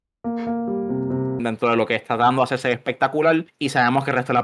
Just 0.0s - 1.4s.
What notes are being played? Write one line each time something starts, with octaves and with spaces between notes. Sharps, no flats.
A#3
A#3
G3
C3
C3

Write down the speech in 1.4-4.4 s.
Dentro de lo que está dando hacerse espectacular y sabemos que el resto de la